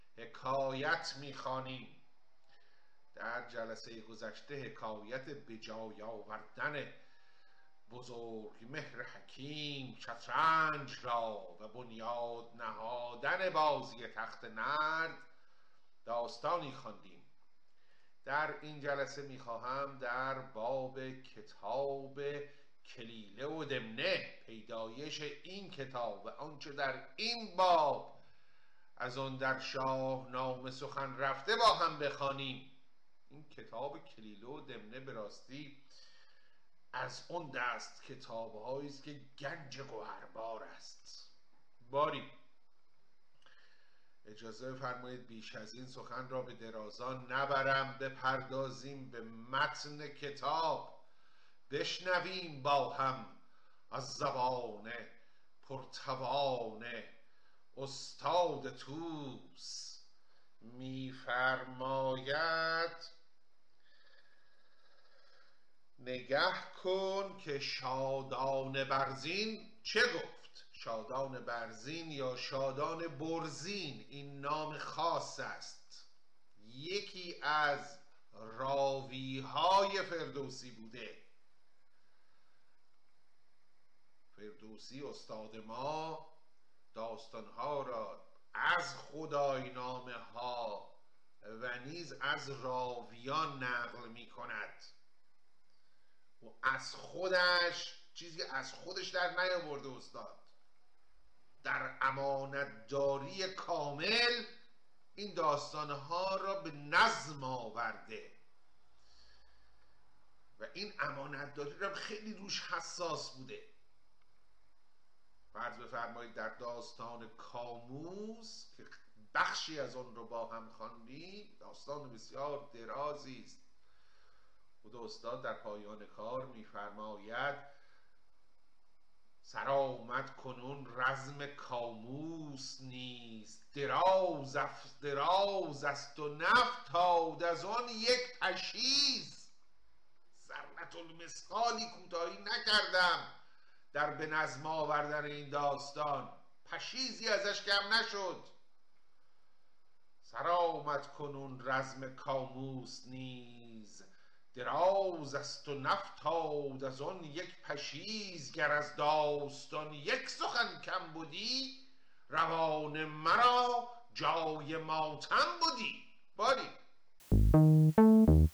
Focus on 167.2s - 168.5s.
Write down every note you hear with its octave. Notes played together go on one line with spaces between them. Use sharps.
G#1
D#3
A3
D#2